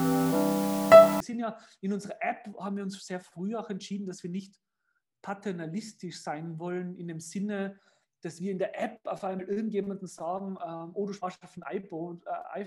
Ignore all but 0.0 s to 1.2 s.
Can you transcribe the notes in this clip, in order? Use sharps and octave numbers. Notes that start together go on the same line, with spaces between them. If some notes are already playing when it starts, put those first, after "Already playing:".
Already playing: G2 E3 C4
E3 G3 D4
E5